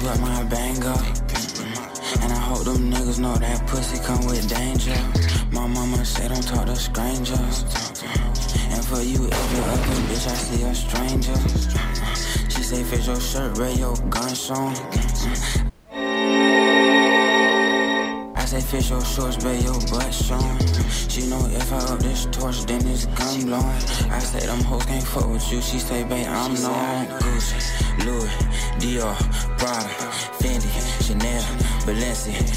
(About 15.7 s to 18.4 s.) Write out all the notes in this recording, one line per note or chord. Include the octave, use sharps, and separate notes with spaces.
A3 C#4 G4 A#4 C5 A#6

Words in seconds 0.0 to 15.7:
with my banger. And I hope them niggas know that pussy come with danger. My mama said don't talk to strangers. And for you, every ugly bitch, I see a stranger. Say fish your shirt, wear your gun shown. Mm-hmm.